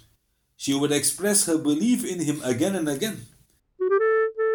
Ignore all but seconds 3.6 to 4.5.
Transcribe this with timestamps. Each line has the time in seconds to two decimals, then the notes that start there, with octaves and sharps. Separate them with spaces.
3.80 F#4
3.90 G4
3.99 A4
4.37 A4